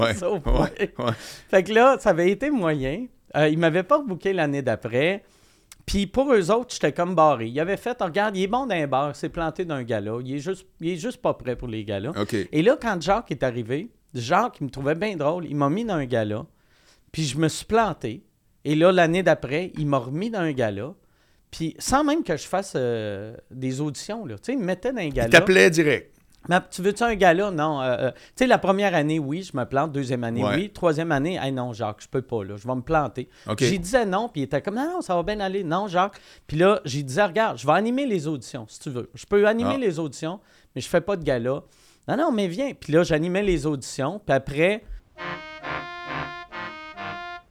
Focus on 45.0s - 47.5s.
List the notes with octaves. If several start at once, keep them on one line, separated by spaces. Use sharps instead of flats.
F2 D3 F3 D#4
D2 C3 D#3 F4
D2 C3 D#3
A2 F3 D#4
G2 D#3 F4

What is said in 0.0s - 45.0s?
ouais, sauf ouais. Fait que là, ça avait été moyen. Euh, ils m'avaient pas rebooké l'année d'après. Puis pour eux autres, j'étais comme barré. Ils avaient fait, regarde, il est bon d'un bar, c'est planté d'un gala. Il est juste, il est juste pas prêt pour les galas. Et là, quand Jacques est arrivé, Jacques, il me trouvait bien drôle, il m'a mis dans un gala, puis je me suis planté. Et là, l'année d'après, il m'a remis dans un gala, puis sans même que je fasse euh, des auditions, là. Tu sais, il me mettait dans un Il gala. t'appelait direct. Mais tu veux-tu un gala? Non. euh, euh, tu sais, la première année, oui, je me plante. Deuxième année, Ouais. oui. Troisième année, hey, non, Jacques, je peux pas, là. Je vais me planter. OK. J'y disais non, puis il était comme, non, non, ça va bien aller. Non, Jacques. Puis là, j'ai disais, regarde, je vais animer les auditions, si tu veux. Je peux animer Ah. les auditions, mais je fais pas de gala. Non, non, mais viens. Puis là, j'animais les auditions, puis après,